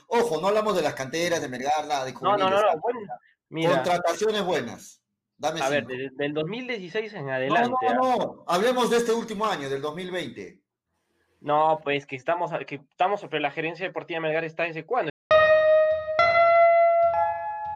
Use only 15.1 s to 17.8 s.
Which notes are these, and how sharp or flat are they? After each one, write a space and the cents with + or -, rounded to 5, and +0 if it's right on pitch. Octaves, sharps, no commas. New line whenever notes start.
D#5 +0
E5 +45
G#5 +35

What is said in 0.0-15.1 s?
Ojo, no hablamos de las canteras, de Mergarda, de No, no, no, no contrataciones buenas. Dame a ver, del 2016 en adelante. No, no, no, hablemos de este último año, del 2020. No, pues que estamos, que estamos sobre la gerencia deportiva de Melgar está desde cuándo,